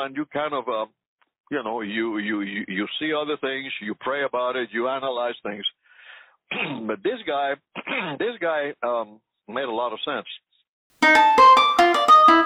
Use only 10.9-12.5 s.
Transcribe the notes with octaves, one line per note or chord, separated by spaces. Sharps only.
D#4
A5
C5
D6
F4
D5
D#5
E4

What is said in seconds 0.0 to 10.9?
and you kind of, uh, you know, you you you see other things, you pray about it, you analyze things. but this guy, this guy um, made a lot of sense.